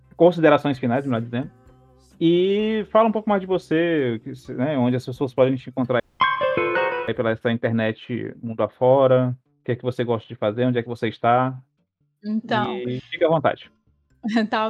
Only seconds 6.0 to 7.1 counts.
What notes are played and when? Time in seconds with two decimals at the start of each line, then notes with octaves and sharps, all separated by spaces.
6.21 C6 C#6 G6
6.41 C5 D5
6.57 F4 A4 B4
6.75 F#4 G#4 C5 A#5 F#6
6.92 B4 B5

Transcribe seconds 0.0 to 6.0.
considerações finais, melhor dizendo, e fala um pouco mais de você, né, onde as pessoas podem te encontrar